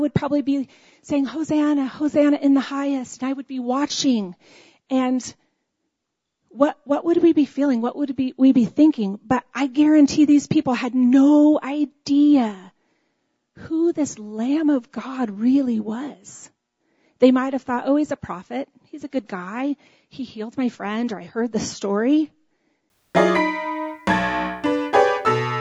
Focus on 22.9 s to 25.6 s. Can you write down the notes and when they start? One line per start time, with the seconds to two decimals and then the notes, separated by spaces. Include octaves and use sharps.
23.15 F#3 E4 F4 G#4 D5 D#5
23.35 D#4 B5 B6 D7
24.07 B1 A5 G#6 A6
24.64 D4 B4
24.93 G4 G#4 B4 C#5 D5 G5
25.25 B2 A4 E6